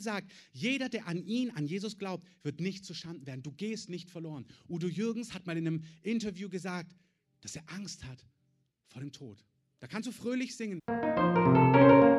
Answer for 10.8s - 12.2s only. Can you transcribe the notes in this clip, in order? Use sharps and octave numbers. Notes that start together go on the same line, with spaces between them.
A#3
D#4
F3 C5
A#4
C3
A4
C#4 A#4
C5
A#4
A#3